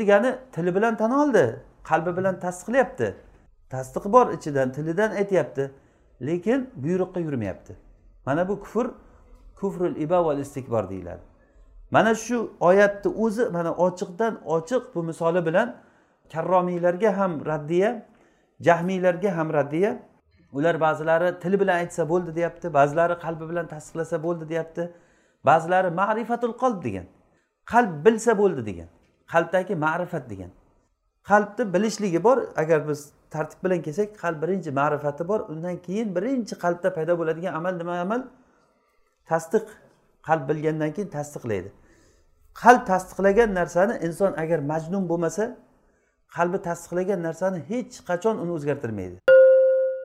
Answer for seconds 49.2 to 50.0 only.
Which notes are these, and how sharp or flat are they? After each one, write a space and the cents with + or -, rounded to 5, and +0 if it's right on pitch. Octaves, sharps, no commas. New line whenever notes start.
C5 +10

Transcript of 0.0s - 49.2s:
degani tili bilan tan oldi qalbi bilan tasdiqlayapti. Tasdiqi bor ichidan tilidan aytyapti lekin buyruqqa yurmayapti. Mana bu kufr kufrul iba val istikbor deyiladi. Mana shu oyatni o'zi mana ochiqdan ochiq bu misoli bilan karromiylarga ham raddiya jahmiylarga ham raddiya ular ba'zilari til bilan aytsa bo'ldi deyapti ba'zilari qalbi bilan tasdiqlasa bo'ldi deyapti. Ba'zilari ma'rifatul qalb degan qalb bilsa bo'ldi degan qalbdagi ma'rifat degan. Qalbni bilishligi bor agar biz tartib bilan kelsak qalb birinchi ma'rifati bor undan keyin birinchi qalbda paydo bo'ladigan amal nima amal? Tasdiq. Qalb bilgandan keyin tasdiqlaydi. Qalb tasdiqlagan narsani inson agar majnun bo'lmasa qalbi tasdiqlagan narsani hech qachon uni o'zgartirmaydi.